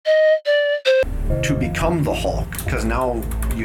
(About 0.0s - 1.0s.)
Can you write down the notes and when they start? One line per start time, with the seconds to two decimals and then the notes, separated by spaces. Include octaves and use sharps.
0.06 D#5
0.46 D5
0.86 C5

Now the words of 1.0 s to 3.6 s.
to become the Hulk because now you